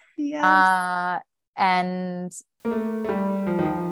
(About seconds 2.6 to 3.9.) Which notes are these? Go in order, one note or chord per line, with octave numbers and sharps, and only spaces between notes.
A#3
A3
A3
G3
F3
D#3
F3